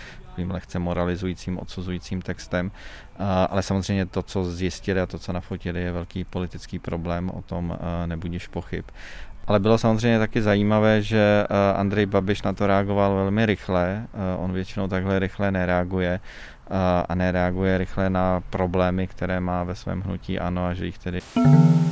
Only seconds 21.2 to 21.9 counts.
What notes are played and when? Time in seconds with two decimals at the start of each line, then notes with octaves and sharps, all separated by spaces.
21.36 B3
21.45 D3
21.53 E3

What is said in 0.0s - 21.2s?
takovým lehce moralizujícím, odsuzujícím textem. Ale samozřejmě to, co zjistili a to, co nafotili, je velký politický problém, o tom nebudíš pochyb. Ale bylo samozřejmě taky zajímavé, že Andrej Babiš na to reagoval velmi rychle. On většinou takhle rychle nereaguje a nereaguje rychle na problémy, které má ve svém hnutí ano a že jich tedy